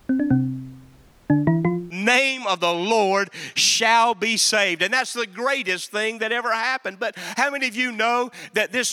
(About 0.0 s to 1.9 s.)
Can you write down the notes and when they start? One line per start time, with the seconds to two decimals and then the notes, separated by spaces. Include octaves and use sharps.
0.09 C4
0.20 D4
0.30 C3 C4
1.30 D3 D4
1.47 E3 E4
1.65 F3 F4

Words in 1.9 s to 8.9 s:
name of the Lord shall shall be saved. And that's the greatest thing that ever happened. But how many of you know that this